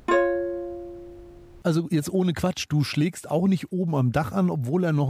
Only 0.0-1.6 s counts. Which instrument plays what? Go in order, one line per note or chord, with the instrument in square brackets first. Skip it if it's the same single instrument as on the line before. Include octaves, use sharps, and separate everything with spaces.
[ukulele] F4 C#5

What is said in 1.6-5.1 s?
Also jetzt ohne Quatsch, du schlägst auch nicht oben am Dach an, obwohl er noch